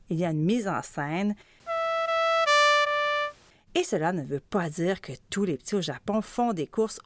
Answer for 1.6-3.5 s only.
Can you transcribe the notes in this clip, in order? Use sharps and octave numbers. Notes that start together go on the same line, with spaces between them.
E5
E5
D5
D5